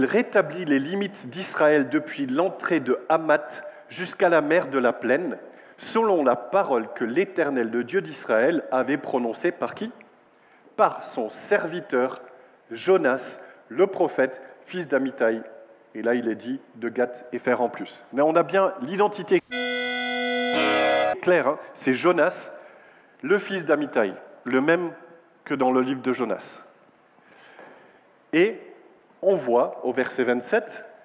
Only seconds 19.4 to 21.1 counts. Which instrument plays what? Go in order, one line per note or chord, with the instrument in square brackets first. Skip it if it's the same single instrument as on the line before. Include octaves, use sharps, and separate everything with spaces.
[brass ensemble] B3 [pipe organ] B4 E5 F5
[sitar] G#2 C#3